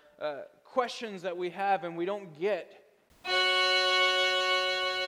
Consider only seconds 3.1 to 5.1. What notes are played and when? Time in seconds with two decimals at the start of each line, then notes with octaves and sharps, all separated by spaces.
3.26 F#4 C#5